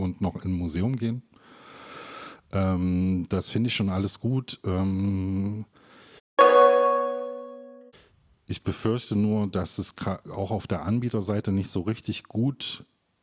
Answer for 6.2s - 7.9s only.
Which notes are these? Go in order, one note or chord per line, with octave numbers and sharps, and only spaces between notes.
B3 C#5